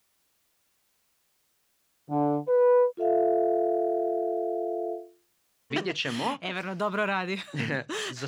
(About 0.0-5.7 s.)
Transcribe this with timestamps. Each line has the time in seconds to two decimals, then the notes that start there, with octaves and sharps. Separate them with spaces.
2.10 D3
2.48 B4
2.97 F4 A4 E5 F5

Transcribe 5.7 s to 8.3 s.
Vidjet ćemo. Evernote dobro radi. za